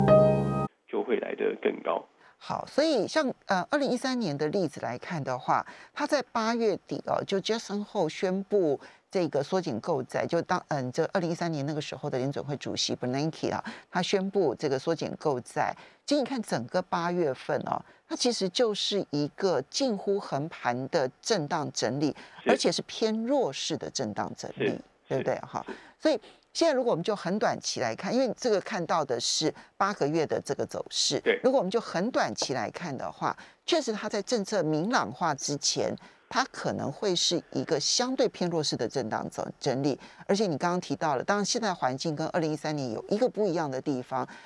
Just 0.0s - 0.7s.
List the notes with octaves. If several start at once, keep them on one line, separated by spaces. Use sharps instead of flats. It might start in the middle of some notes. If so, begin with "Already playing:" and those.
Already playing: C#2 C#3 G3 G5
D#5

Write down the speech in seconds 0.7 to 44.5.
就会来得更高。好，所以像呃，二零一三年的例子来看的话，他在八月底哦，就 Jackson 后宣布 这个缩紧购债，就当嗯，这二零一三年那个时候的联准会主席 Bernanke 啊，他宣布这个缩减购债。其实你看整个八月份哦，它其实就是一个近乎横盘的震荡整理，而且是偏弱势的震荡整理，对不对？哈，所以。现在如果我们就很短期来看，因为这个看到的是八个月的这个走势。对，如果我们就很短期来看的话，确实它在政策明朗化之前，它可能会是一个相对偏弱势的震荡整整理。而且你刚刚提到了，当然现在环境跟二零一三年有一个不一样的地方，